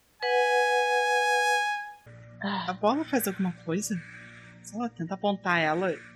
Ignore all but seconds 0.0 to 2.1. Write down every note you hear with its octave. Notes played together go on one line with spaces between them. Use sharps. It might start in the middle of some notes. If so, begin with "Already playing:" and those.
B4 F#5 G#5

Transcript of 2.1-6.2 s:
A bola faz alguma coisa? Sei lá, tenta apontar ela,